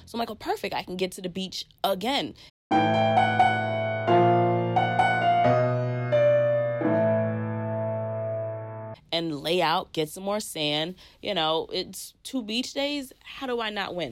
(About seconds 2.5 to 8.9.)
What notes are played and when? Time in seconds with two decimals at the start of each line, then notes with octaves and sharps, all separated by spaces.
2.71 A2 E3 G5
2.94 G5
3.17 F#5
3.39 F#5
4.07 A#2 F3 F5
4.76 F#5
4.99 F#5
5.21 F5
5.44 B2 D#5
6.12 D5
6.81 A2 E3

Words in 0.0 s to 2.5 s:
So I'm like, oh, perfect. I can get to the beach again